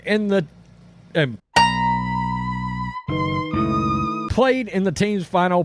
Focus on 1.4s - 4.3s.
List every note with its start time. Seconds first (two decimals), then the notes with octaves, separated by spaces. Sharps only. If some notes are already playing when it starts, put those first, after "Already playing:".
1.56 B1 A#5 B5
3.08 F#1 D#3 D#4 B4 C6
3.53 C#2 F#2 A2 A3 E4 D#6